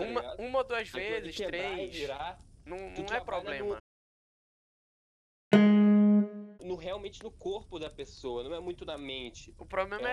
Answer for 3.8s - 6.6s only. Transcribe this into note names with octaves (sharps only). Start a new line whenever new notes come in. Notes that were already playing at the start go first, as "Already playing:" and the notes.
G#3